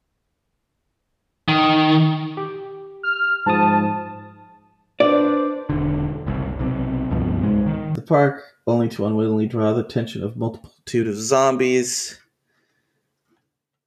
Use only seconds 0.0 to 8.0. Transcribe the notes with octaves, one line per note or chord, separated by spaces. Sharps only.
D#3
G4
F6
G#2 F3 A5 D#6
D4 B4 C5 D5
E1 D3
F#1 C2
B1 C3
C#2 G2 B2 F3
C2 G#2 G#3
D#3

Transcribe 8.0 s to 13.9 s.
the park, only to unwittingly draw the attention of multitude of zombies.